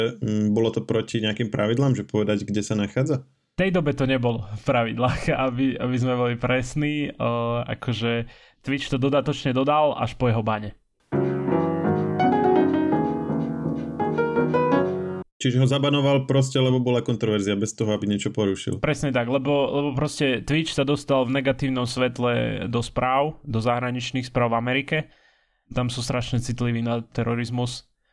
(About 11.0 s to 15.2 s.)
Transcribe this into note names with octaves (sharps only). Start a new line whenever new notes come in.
C#2 C#3 F#3
F#2 E3
G#2 D#3 F#3
E2 C#3 F#3 F#5
G#4
F#4
F#2 C#3 F#3 D#4
D#4
D#2 C#3 E3 G#4
D#2 C#3 E3
D#2 C#3 E3
D#2 D#3 F#3 G#4
A#4
E2 D#3 F#3 A#4
B4
F#2 C#3 F#3 C#4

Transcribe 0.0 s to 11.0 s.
m, mm, bolo to proti nejakým pravidlám, že povedať, kde sa nachádza? V tej dobe to nebolo v pravidlách, aby, aby sme boli presní. Uh, akože Twitch to dodatočne dodal až po jeho bane.